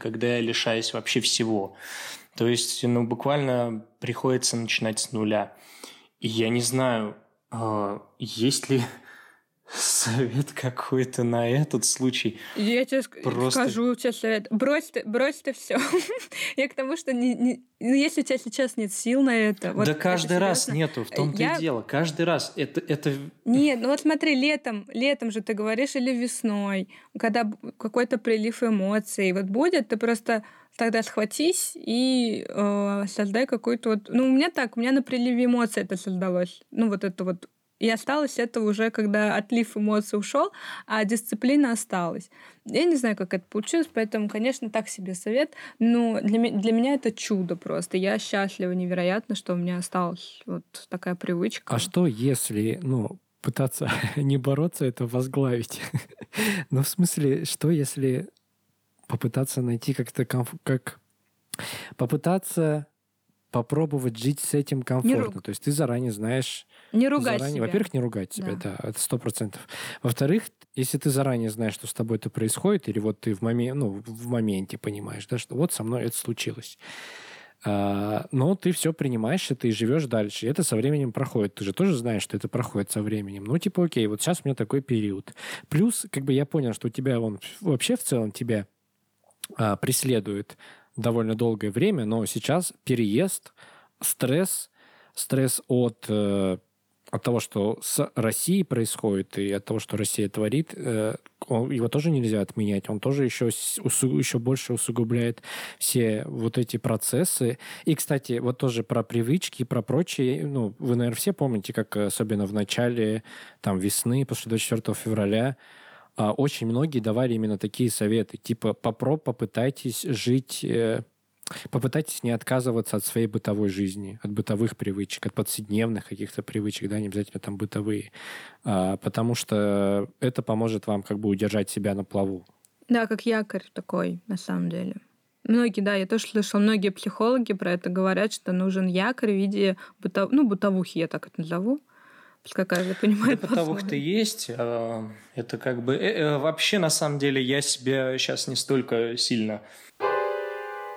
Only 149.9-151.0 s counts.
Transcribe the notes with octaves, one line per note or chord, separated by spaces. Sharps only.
G4 G#4 B4 C5 D5